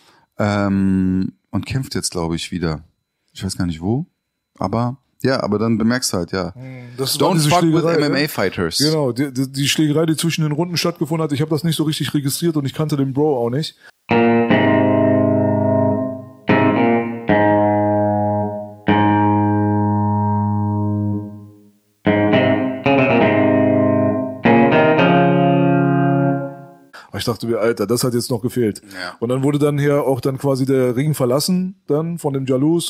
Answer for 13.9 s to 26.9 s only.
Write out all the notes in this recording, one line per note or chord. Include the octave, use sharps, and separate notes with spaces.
A#2
G#2 C3
G#2 C3
A#2
G#2
G#2
G#2
G#2 C3
C#3
C3
A#2
G#2 C3
A#2 C#3
C3 D#3
C#3 F3